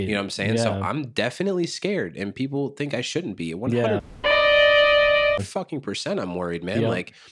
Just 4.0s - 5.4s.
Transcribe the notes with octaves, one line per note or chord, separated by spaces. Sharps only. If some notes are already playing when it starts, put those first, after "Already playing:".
D5 D#5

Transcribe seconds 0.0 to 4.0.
You know what I'm saying? So I'm definitely scared, and people think I shouldn't be. 100 Yeah.